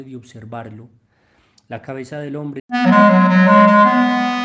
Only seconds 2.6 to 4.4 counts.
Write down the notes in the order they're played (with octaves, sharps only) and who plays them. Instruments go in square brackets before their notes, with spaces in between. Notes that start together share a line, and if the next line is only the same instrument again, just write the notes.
[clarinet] B3
F#3
G#3
F#3
F#3
G#3
G#3
B3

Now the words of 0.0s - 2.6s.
de observarlo. La cabeza del hombre